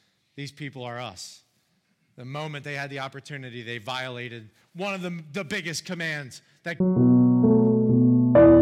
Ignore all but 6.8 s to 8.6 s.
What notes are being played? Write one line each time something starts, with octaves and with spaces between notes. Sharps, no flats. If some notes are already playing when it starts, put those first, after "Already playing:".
Already playing: F#3
B2
A3
B2
E2 D5